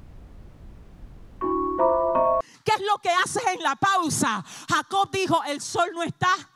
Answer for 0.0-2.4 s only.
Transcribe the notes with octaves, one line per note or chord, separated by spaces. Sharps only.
D4 E4 F#4 C#6
F4 C5 E5 A#5 B5 D6
C5 D#5 E5 A#5 C#6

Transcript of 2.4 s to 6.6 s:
¿Qué es lo que haces en la pausa? Jacob dijo, el sol no está,